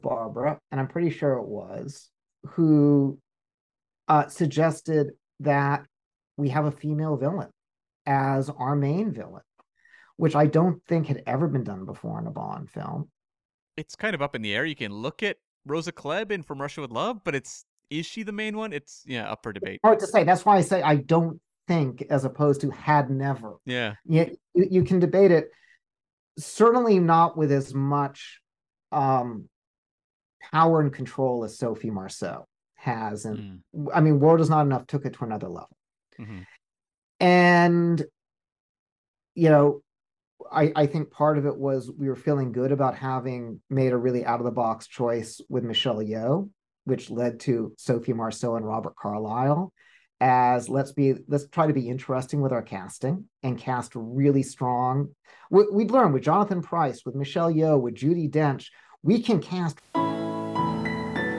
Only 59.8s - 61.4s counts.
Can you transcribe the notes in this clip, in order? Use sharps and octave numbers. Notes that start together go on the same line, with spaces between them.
A2 E3 C#4 E4 B5
E1 E2 E3 A3 B5
B6
A2 F#3 B3 A6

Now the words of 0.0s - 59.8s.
Barbara, and I'm pretty sure it was, who uh, suggested that we have a female villain as our main villain, which I don't think had ever been done before in a Bond film. It's kind of up in the air. You can look at Rosa Klebb in From Russia with Love, but it's is she the main one? It's yeah, up for debate. Hard to say. That's why I say I don't think, as opposed to had never. Yeah. Yeah, you, you can debate it. Certainly not with as much um, power and control as Sophie Marceau has, and Mm. I mean, World is Not Enough took it to another level. Mhm. And you know, I I think part of it was we were feeling good about having made a really out of the box choice with Michelle Yeoh, which led to Sophie Marceau and Robert Carlyle. As let's be let's try to be interesting with our casting and cast really strong. We, we'd learn with Jonathan Pryce, with Michelle Yeoh, with Judi Dench, we can cast